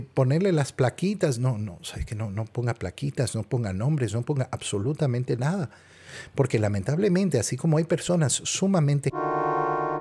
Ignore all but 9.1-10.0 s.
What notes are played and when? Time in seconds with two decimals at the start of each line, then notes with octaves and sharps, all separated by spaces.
9.11 D3 D#3 D#4 F4 F#4